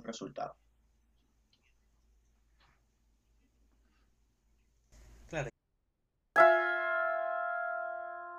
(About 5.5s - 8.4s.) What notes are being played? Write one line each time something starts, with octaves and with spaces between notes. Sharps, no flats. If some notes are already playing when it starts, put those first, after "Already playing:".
F4 E5 G#5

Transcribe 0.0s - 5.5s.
resultados. Claro,